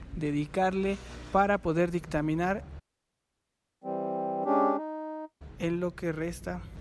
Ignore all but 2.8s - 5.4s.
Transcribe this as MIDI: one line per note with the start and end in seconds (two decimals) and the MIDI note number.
3.84 4.44 52
3.84 4.44 55
3.84 4.44 60
4.45 4.77 56
4.45 4.77 61
4.45 4.77 62
4.45 4.77 67
4.77 5.25 63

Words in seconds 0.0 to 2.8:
dedicarle para poder dictaminar